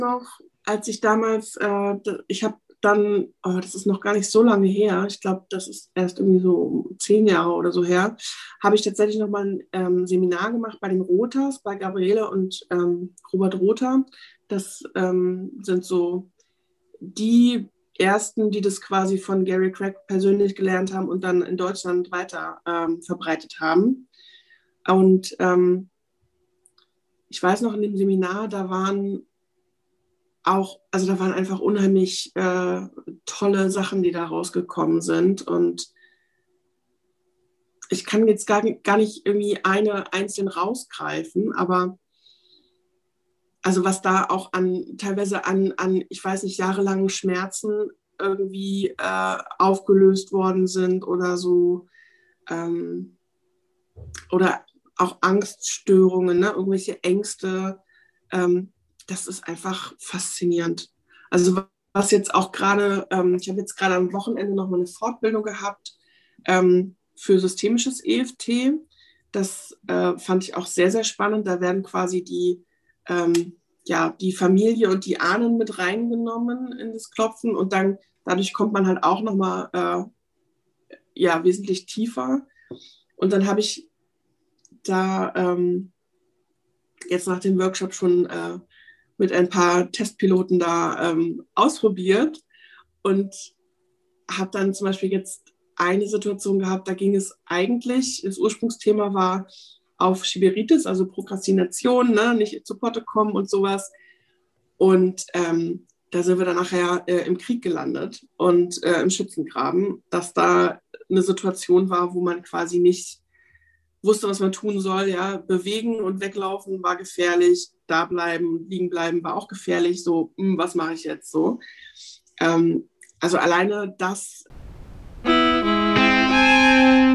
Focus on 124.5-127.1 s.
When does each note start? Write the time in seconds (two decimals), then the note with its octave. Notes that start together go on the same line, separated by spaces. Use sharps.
125.25 B3 E4
125.64 G#3 E4
125.97 C4
126.31 G#5 A5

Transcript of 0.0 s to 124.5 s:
noch, als ich damals, äh, ich habe dann, oh, das ist noch gar nicht so lange her, ich glaube, das ist erst irgendwie so zehn Jahre oder so her, habe ich tatsächlich noch mal ein ähm, Seminar gemacht bei den Rotas, bei Gabriele und ähm, Robert Rother. Das ähm, sind so die ersten, die das quasi von Gary Craig persönlich gelernt haben und dann in Deutschland weiter ähm, verbreitet haben. Und ähm, ich weiß noch in dem Seminar, da waren auch, also da waren einfach unheimlich äh, tolle Sachen, die da rausgekommen sind. Und ich kann jetzt gar, gar nicht irgendwie eine einzeln rausgreifen, aber also was da auch an teilweise an, an ich weiß nicht, jahrelangen Schmerzen irgendwie äh, aufgelöst worden sind oder so. Ähm, oder auch Angststörungen, ne? irgendwelche Ängste. Ähm, das ist einfach faszinierend. Also was jetzt auch gerade, ähm, ich habe jetzt gerade am Wochenende noch mal eine Fortbildung gehabt ähm, für systemisches EFT. Das äh, fand ich auch sehr, sehr spannend. Da werden quasi die, ähm, ja, die Familie und die Ahnen mit reingenommen in das Klopfen und dann dadurch kommt man halt auch noch mal äh, ja, wesentlich tiefer. Und dann habe ich da ähm, jetzt nach dem Workshop schon äh, mit ein paar Testpiloten da ähm, ausprobiert und habe dann zum Beispiel jetzt eine Situation gehabt, da ging es eigentlich, das Ursprungsthema war auf Schiberitis, also Prokrastination, ne, nicht zu Potte kommen und sowas. Und ähm, da sind wir dann nachher äh, im Krieg gelandet und äh, im Schützengraben, dass da eine Situation war, wo man quasi nicht wusste, was man tun soll. Ja, bewegen und weglaufen war gefährlich, da bleiben, liegen bleiben war auch gefährlich. So, mh, hm, was mache ich jetzt so? Ähm, also alleine das,